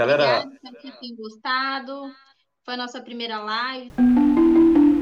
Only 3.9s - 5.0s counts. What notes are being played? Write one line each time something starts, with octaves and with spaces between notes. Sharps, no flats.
B3
D4
E4
E4
D4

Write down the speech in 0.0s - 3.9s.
galera... Obrigada, espero que tenham gostado. Foi a nossa primeira live.